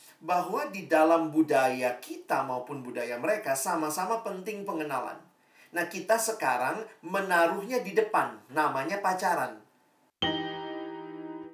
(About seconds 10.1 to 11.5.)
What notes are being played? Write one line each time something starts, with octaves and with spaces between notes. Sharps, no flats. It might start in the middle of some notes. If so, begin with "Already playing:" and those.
E3 D#4 G4 A#6 F#7 G7